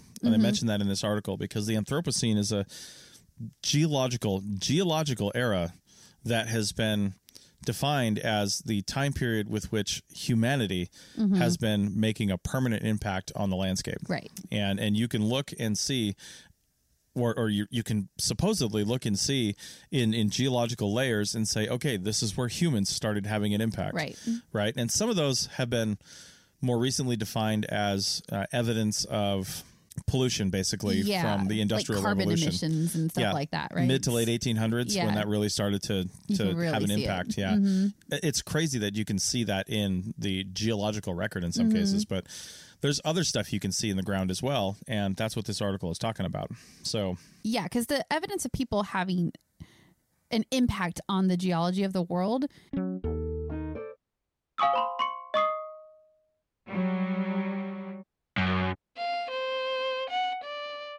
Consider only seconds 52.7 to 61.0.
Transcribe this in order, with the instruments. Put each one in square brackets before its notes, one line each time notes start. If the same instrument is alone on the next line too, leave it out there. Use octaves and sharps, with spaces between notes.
[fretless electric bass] F#3 C#4
[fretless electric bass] D#2 [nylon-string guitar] A4
[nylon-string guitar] D#3 D#4
A4 C5 D5
[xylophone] F5 G#5 C#6 D#6 E6
C5 B5 C6
C6 C#6 C#7
D#5 C#6 D#6 C7
[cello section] F#3 G3
[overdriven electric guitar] F#2
[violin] F5
C5
F#5
D5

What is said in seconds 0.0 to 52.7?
And I mm-hmm. mentioned that in this article because the Anthropocene is a geological geological era that has been defined as the time period with which humanity has been making a permanent impact on the landscape. Right. And and you can look and see or, or you, you can supposedly look and see in, in geological layers and say, okay, this is where humans started having an impact. Right. Right. And some of those have been more recently defined as uh, evidence of pollution basically Yeah, from the industrial like carbon revolution. emissions and stuff like that, right? Mid to late 1800s Yeah. when that really started to to really have an see it. impact. Yeah, Mm-hmm. it's crazy that you can see that in the geological record in some Mm-hmm. cases, but there's other stuff you can see in the ground as well, and that's what this article is talking about. So Yeah, because the evidence of people having an impact on the geology of the world,